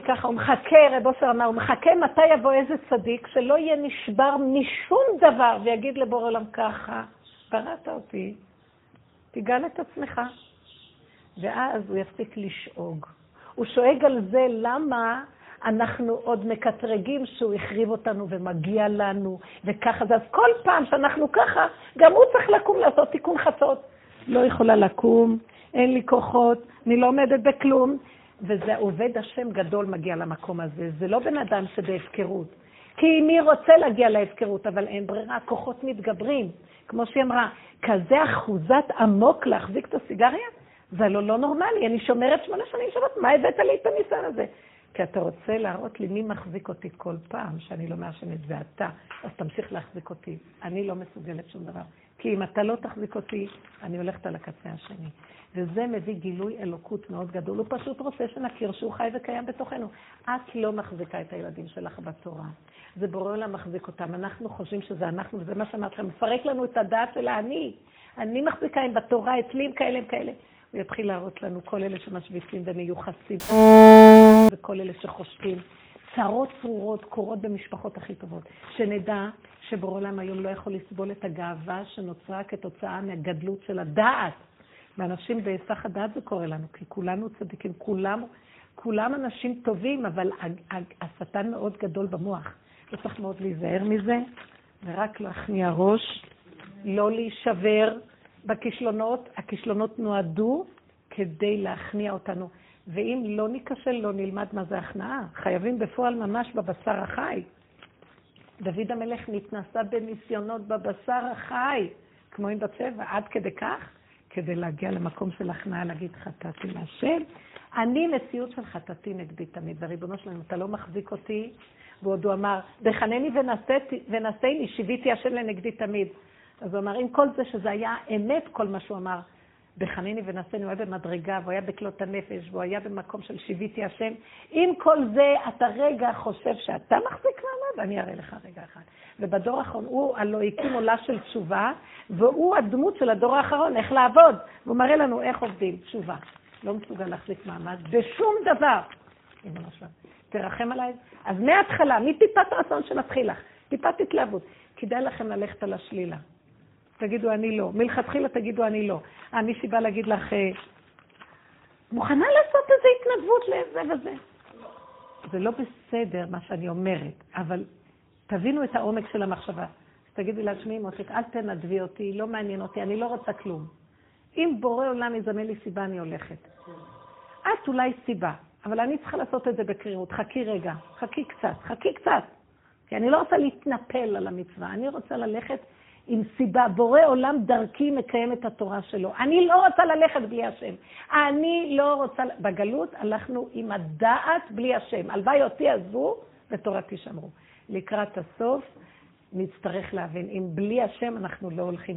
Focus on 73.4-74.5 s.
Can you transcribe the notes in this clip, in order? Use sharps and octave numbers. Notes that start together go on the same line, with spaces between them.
A3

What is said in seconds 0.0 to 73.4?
ככה, הוא מחכה, רב אושר אמר, הוא מחכה מתי יבוא איזה צדיק שלא יהיה נשבר משום דבר ויגיד לבורא עולם ככה, בראת אותי, תגאל את עצמך. ואז הוא יפסיק לשאוג. הוא שואג על זה למה אנחנו עוד מקטרגים שהוא החריב אותנו ומגיע לנו, וככה זה. אז כל פעם שאנחנו ככה, גם הוא צריך לקום לעשות תיקון חצות. לא יכולה לקום, אין לי כוחות, אני לא עומדת בכלום. וזה עובד השם גדול מגיע למקום הזה. זה לא בן אדם שבהפקרות. כי מי רוצה להגיע להפקרות, אבל אין ברירה, הכוחות מתגברים. כמו שהיא אמרה, כזה אחוזת עמוק להחזיק את הסיגריה? זה לא, לא נורמלי, אני שומרת שמונה שנים שבת, מה הבאת לי את הניסיון הזה? כי אתה רוצה להראות לי מי מחזיק אותי כל פעם שאני לא מעשנת, זה אתה, אז תמשיך להחזיק אותי. אני לא מסוגלת שום דבר. כי אם אתה לא תחזיק אותי, אני הולכת על הקצה השני. וזה מביא גילוי אלוקות מאוד גדול. הוא פשוט רוצה שנכיר שהוא חי וקיים בתוכנו. את לא מחזיקה את הילדים שלך בתורה. זה בורא עולם מחזיק אותם. אנחנו חושבים שזה אנחנו, וזה מה שאמרתי לכם, מפרק לנו את הדעת של האני. אני מחזיקה הם בתורה, אצלי הם כאלה, הם כאלה. הוא יתחיל להראות לנו כל אלה שמשוויצים ומיוחסים